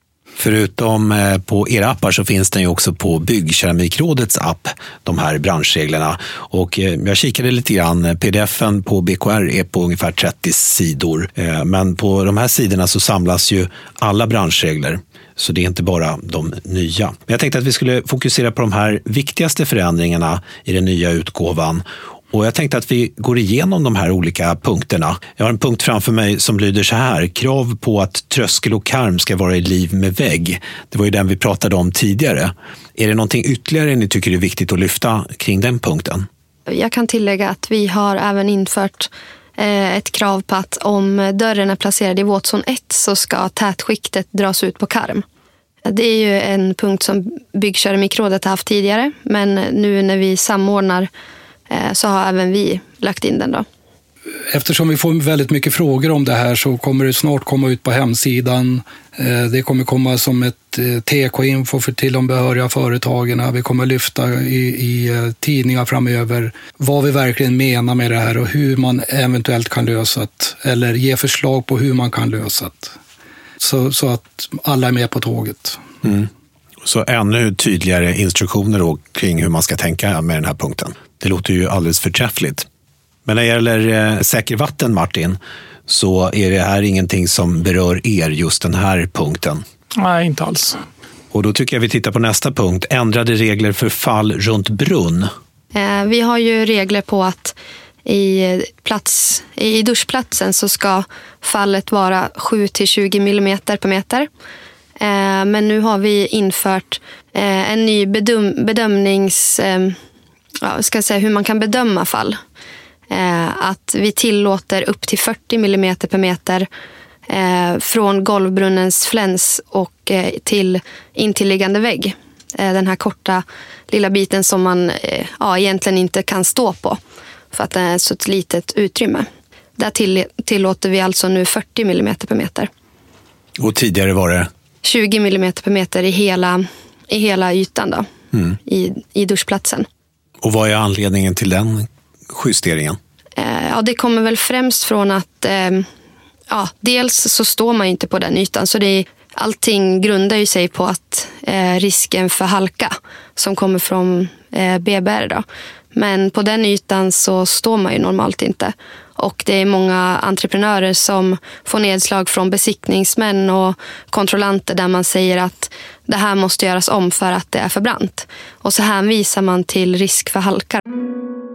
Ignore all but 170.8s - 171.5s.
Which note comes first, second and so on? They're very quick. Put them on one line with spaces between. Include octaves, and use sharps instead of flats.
A#3 B3 B4 F#4 C#4